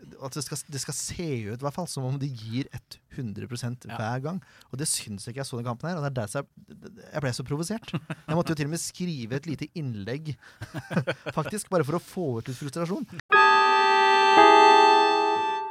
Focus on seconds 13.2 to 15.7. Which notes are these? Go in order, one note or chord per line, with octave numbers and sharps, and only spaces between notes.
G4 A5 D#6 G#6
E4 G#4 G5